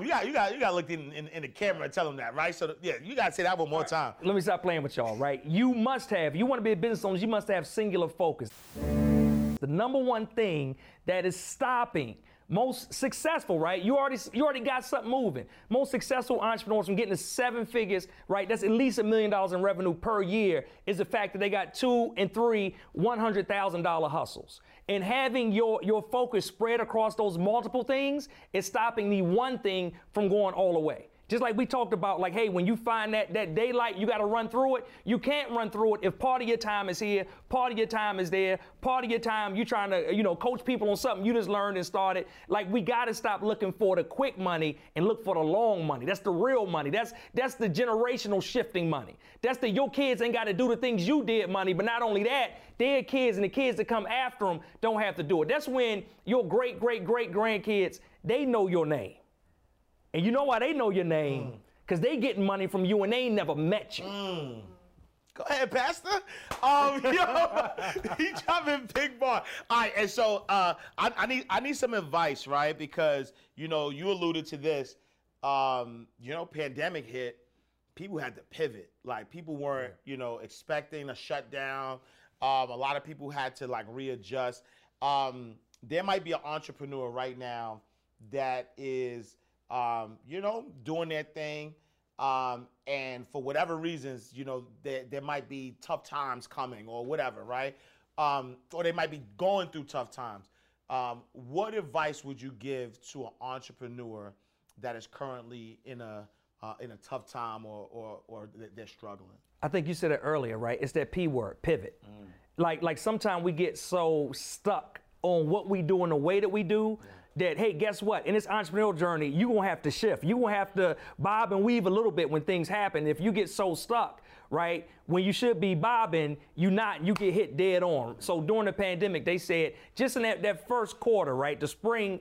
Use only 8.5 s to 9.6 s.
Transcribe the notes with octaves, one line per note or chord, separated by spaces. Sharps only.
D2 B2 D3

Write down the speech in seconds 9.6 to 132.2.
The number one thing that is stopping most successful, right? You already you already got something moving. Most successful entrepreneurs from getting to seven figures, right? That's at least a million dollars in revenue per year, is the fact that they got two and three $100,000 hustles. And having your, your focus spread across those multiple things is stopping the one thing from going all the way. Just like we talked about, like, hey, when you find that that daylight, you got to run through it. You can't run through it if part of your time is here, part of your time is there, part of your time you trying to, you know, coach people on something you just learned and started. Like, we got to stop looking for the quick money and look for the long money. That's the real money. That's that's the generational shifting money. That's the your kids ain't got to do the things you did money. But not only that, their kids and the kids that come after them don't have to do it. That's when your great great great grandkids they know your name. And you know why they know your name? Because they getting money from you and they ain't never met you. Go ahead, Pastor. Um, yo, he dropping big bar. All right, and so uh, I, I need I need some advice, right? Because you know you alluded to this. Um, you know, pandemic hit, people had to pivot. Like people weren't, you know, expecting a shutdown. Um, a lot of people had to like readjust. Um, there might be an entrepreneur right now that is, um, you know, doing their thing. Um, and for whatever reasons, you know, there, there might be tough times coming or whatever, right? Um, or they might be going through tough times. Um, what advice would you give to an entrepreneur that is currently in a uh, in a tough time or or, or they're struggling? I think you said it earlier, right? It's that P word, pivot. Like like sometimes we get so stuck on what we do and the way that we do that hey, guess what? In this entrepreneurial journey, you're gonna have to shift. You're gonna have to bob and weave a little bit when things happen. If you get so stuck, right, when you should be bobbing, you not, you get hit dead on. So during the pandemic, they said just in that, that first quarter, right, the spring